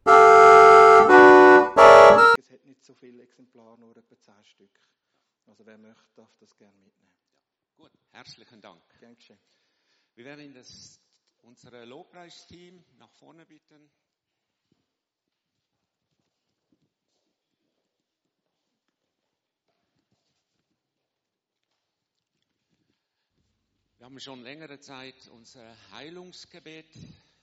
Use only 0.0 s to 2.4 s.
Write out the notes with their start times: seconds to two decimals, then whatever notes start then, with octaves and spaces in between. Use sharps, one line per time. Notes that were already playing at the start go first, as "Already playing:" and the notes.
0.07 G4 A4 F5
1.08 D4 F#4 B4
1.77 G#4 A#4 C#5 D5 E5 A5
2.17 A#4 E6 F6